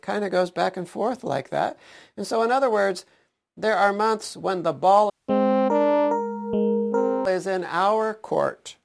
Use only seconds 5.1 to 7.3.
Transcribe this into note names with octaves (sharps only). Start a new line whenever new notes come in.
G#3 C4
D4 A#4
A#4
G#3
C4 A#4